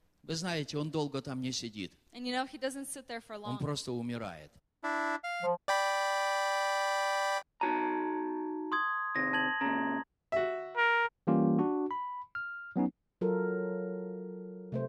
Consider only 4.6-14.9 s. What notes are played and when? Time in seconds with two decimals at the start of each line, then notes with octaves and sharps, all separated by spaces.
4.84 D4 E4
5.24 F5
5.43 F3
5.68 D5 G5 B5
7.61 D#4 F#4 A5 A#5
8.72 C6 D#6 G#6
9.16 C3 D#3 A#6
9.33 A5 G#6 F#7
9.61 A#2 C#3 A#5
10.32 F#4 E5
10.77 A#4
11.27 E3 G3 A#3 C#4 F4 G4
11.59 D4 F#4
11.91 B5
12.35 F6
12.76 F#3 B3 C#4 D#4
13.21 F#3 F4 A4 A#4
14.72 C3 A3 C5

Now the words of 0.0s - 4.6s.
Вы знаете, он долго там не сидит. And you know, he doesn't sit there for Он long. просто умирает.